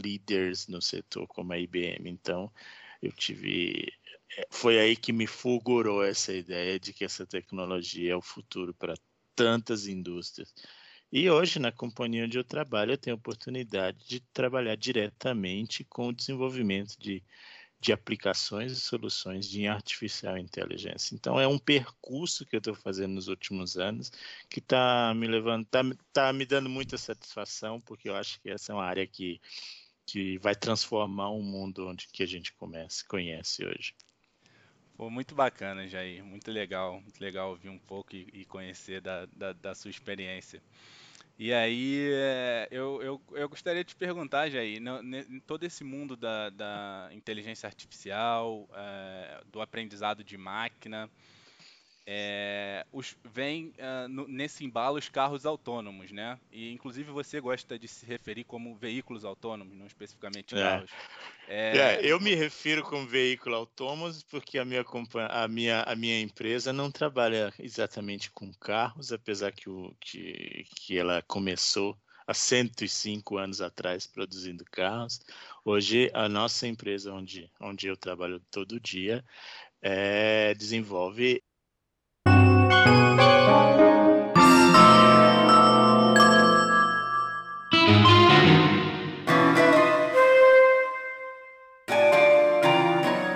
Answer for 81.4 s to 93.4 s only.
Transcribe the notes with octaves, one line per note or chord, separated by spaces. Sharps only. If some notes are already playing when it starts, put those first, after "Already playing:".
G2 C4 F#4 E7
F#5 C6 C#6 F#6
B2 G#4 D#7
C5 C#5 G5 C#6 D6 F#6
G#3 C#4 D4
G#3 D#4
F3 C4 A5 A#5 D6 F6
B2 F3 A3 D#4 C6 E6
E6
D6 G#6
E4
G#2 G#3
F4 C6
D3 F#4
G2 D#3
B2 E3 F3 C#4
D4 E4 B4 E5
F4 D#5
C5
A2 F#4 D5 G#5
D3 F3 D5 F5
C#3 E3 F4 G5 A#5
F#3 B3 D#4 C#5